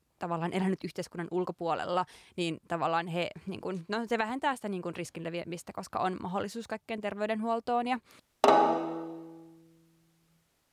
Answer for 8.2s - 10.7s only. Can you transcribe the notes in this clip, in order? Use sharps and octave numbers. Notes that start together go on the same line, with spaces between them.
C#3 E3